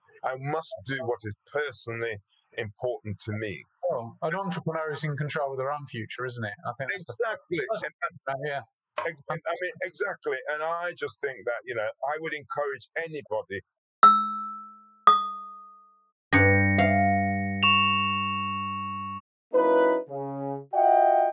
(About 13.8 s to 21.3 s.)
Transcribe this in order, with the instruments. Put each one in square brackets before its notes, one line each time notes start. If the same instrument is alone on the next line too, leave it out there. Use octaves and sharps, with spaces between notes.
[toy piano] E6
D#6
[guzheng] G2 [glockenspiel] A#6 C#7
[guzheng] F5
[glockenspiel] C#6 E7 F7
[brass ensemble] F#3 A#3 C#4 D#4 E4 B4
C#3
F4 F#4 D#5 E5 F#5 G5